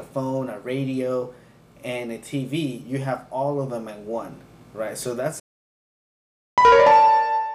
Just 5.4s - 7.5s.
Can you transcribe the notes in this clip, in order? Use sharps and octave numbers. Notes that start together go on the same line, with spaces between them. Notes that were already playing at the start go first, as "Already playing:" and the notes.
B5
A#4
C#5
D5
A5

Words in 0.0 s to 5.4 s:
a phone a radio and a tv you have all of them in one right? So that's